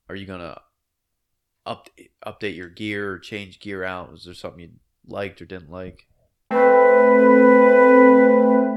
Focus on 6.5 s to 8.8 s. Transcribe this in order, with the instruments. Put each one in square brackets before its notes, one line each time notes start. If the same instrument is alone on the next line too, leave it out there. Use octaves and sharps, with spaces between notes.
[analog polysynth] A3 C4 [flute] B4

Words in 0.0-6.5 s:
are you gonna up, update your gear or change gear out? Was there something you liked or didn't like?